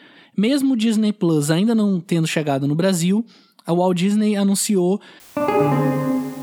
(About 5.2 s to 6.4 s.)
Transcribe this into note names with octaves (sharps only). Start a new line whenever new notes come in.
D4
G#4
D3
C4